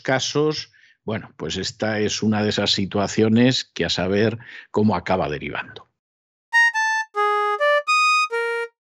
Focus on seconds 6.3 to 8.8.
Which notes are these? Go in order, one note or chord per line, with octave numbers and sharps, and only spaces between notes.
A#5
A5
G#4
D5
D#6
A#4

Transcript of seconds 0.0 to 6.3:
casos, bueno, pues esta es una de esas situaciones que a saber cómo acaba derivando.